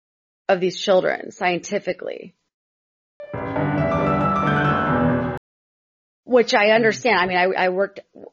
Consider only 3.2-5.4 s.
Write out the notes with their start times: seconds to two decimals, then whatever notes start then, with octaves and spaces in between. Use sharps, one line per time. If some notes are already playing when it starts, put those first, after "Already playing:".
Already playing: D5
3.34 A1
3.56 G2 D3
3.77 E2 E5
3.91 D6
3.98 D3 G3
4.06 E6
4.21 G2 E6
4.36 D6
4.42 D3 A3 G6
4.56 F#6
4.65 F#1 E6
4.87 E2 B2
5.09 E1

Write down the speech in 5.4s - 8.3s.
which I understand. I mean, I I worked